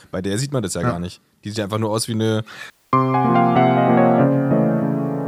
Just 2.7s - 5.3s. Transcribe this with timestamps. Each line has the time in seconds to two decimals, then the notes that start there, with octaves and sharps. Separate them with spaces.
2.93 C3 C6 D6
3.14 F#5 G#5
3.24 F3 A#3
3.34 F5 G5
3.55 C3 E5 F#5
3.77 D#5 F5
3.88 F3 A#3
3.97 C#5 D#5
4.18 C#3 C5 D5
4.51 E3 A3 C#5 D#5
4.82 C#3